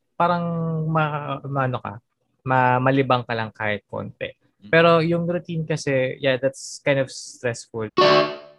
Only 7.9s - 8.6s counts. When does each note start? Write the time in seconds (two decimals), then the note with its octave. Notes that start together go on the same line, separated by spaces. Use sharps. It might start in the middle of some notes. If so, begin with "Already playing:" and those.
7.98 F#4
8.01 D5
8.04 E5